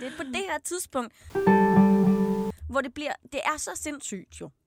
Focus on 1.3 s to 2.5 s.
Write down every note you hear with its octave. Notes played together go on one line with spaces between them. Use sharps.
G4
G3 A4
G3
G3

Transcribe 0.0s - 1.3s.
Det er på det her tidspunkt,